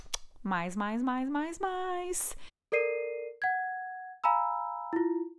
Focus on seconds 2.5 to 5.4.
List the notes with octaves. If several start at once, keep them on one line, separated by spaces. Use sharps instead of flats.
A4 A#4 D5 C7 D#7
F#5 G#6
F5 G#5 A#5 B5 E6
E4 F4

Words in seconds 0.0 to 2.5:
mais, mais, mais, mais, mais.